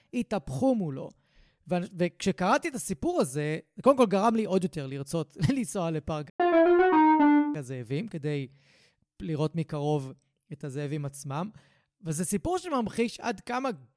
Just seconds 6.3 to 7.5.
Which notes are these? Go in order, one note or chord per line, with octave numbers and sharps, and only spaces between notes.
F4
E4
F4
F#4
D#4
D4